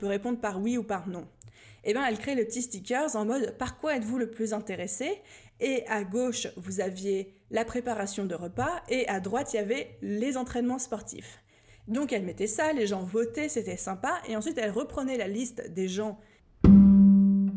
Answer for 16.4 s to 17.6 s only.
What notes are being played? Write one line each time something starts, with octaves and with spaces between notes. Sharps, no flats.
G3